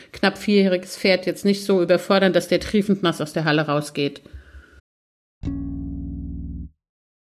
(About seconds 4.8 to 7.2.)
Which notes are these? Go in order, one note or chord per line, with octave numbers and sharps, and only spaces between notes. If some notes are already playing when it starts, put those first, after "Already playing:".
D#1 A#1 C#4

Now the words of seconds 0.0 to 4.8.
knapp vierjähriges Pferd jetzt nicht so überfordern, dass der triefend nass aus der Halle rausgeht.